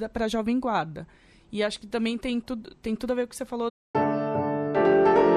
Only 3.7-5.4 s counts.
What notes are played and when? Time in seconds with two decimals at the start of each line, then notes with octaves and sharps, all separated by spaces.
3.95 D3 A3 D4 A4
4.35 D3 A3 D4
4.75 F3 A3 D4 G4
4.85 G4
5.05 A4
5.15 F3 A3 D4 A#4